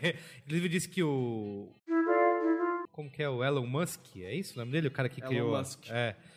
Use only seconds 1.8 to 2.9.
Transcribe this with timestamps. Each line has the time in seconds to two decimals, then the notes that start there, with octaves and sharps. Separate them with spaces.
1.88 E4
2.06 F4 A4 D5 F5
2.41 E4
2.58 F4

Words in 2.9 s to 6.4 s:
Como que é? O Elon Musk, é isso o nome dele? O cara que Elon criou... Musk. É.